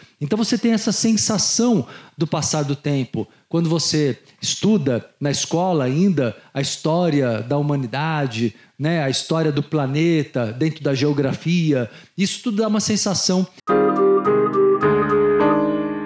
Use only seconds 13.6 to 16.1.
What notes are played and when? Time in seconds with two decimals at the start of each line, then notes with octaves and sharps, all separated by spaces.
13.69 D#3 G3 C4 F4 G#4
13.97 G4
14.25 C3 D#3 G#3 G#4
14.54 G4
14.82 D2 D3 G#3 G#4
15.10 G#4
15.39 D#3 G#3 D4